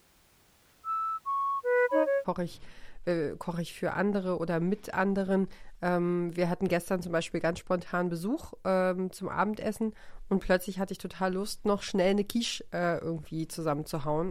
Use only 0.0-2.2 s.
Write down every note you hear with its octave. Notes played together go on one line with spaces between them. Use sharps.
E6
C#6
B4
D#4 C#5 B5
C#5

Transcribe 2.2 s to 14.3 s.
koche ich, äh, koche ich für andere oder mit anderen. Ähm, wir hatten gestern zum Beispiel ganz spontan Besuch ähm, zum Abendessen und plötzlich hatte ich total Lust, noch schnell eine Quiche äh, irgendwie zusammenzuhauen.